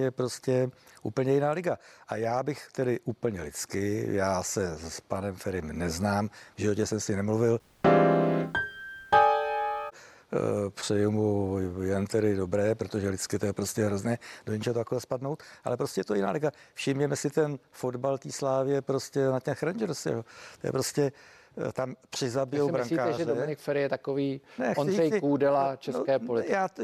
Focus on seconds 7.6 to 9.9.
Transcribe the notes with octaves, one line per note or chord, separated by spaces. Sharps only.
E3 G3 G#3 C4 D4 F4
G6
A4 D5 G5 G#5 D#6 G6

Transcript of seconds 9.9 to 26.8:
eh, přeju mu jen tedy dobré, protože lidsky to je prostě hrozné do něčeho takhle spadnout, ale prostě je to jiná liga. Všimněme si ten fotbal té slávě prostě na těch Rangers, jo. To je prostě tam přizabijou Jestli myslíte, brankáře. že Dominik Ferry je takový Ne, chci Ondřej říct- Kůdela no, české no, politiky? Já, to,